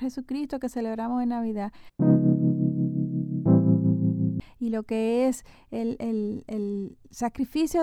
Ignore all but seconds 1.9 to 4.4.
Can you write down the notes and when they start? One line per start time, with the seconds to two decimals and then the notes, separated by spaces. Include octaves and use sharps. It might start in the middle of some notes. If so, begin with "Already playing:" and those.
1.99 C#3 F3 G#3 B3 D#4
3.45 A2 E3 G3 C4